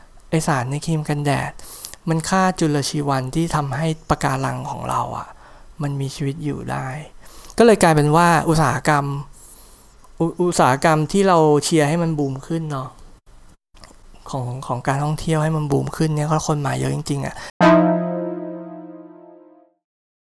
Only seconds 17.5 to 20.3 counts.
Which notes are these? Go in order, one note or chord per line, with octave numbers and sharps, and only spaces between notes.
F3 D#4 E4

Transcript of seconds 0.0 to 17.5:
ไอสารในครีมกันแดดมันฆ่าจุลชีวันที่ทำให้ปะการังของเราอะ่ะมันมีชีวิตอยู่ได้ก็เลยกลายเป็นว่าอุตสาหกรรมอุตสาหกรรมที่เราเชียร์ให้มันบูมขึ้นเนาะของของการท่องเที่ยวให้มันบูมขึ้นเนี่ยคนมาเยอะจริงๆอะ่ะ